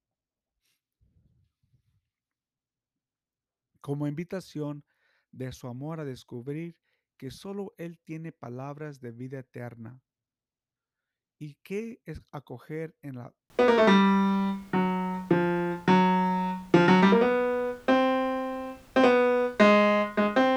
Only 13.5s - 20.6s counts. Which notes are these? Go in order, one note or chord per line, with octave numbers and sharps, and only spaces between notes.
B3
A#3
A3
G3
F#3
F3
F#3
F3
F#3
G3
A#3
B3
C4
C4
B3
G#3
G#3
C4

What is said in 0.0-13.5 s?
Como invitación de su amor a descubrir que solo Él tiene palabras de vida eterna. ¿Y qué es acoger en la,